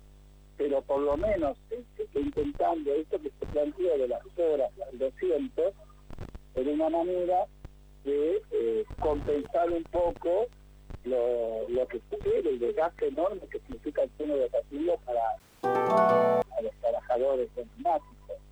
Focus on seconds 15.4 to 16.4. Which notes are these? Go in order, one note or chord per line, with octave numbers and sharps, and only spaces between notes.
B2 G4
A4
F#3 A3
F#5
B2 D5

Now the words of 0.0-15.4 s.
pero por lo menos está intentando esto que se planteó de las horas al 200, en una manera de eh, compensar un poco lo, lo que sucede, el desgaste enorme que significa el turno rotativo para,